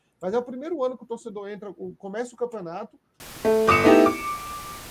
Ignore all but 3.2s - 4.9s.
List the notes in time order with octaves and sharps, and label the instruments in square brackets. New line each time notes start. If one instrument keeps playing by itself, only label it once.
[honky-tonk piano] A3
G1 D6 D#6 C#7 E7
A3 B3 D#4 E4 G4
D6